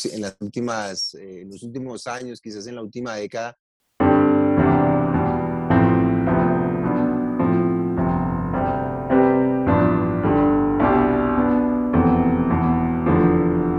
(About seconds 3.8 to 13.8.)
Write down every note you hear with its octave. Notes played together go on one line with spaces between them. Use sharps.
G2 D3 G3 C4 G4
E1 E2 C3 G3 D4
E2 B2 G3
A1 A2 F3 C4
D2 C3 F3 B3
B1 B2 B3 D4
A2 F3 C4
G1 F2 C3
D2 C3 G3
C3 G3 C4 G4 B4
A1 G2 F3 B3 D4
G1 G2 D3 G3
C2 B2 G3 D4 G4
B2 B3 D4
F1 E2 B2 A3 C4
E1 E2 B2
F1 E2 D3 F3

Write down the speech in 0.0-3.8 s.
las últimas, eh, en los últimos años, quizás en la última década,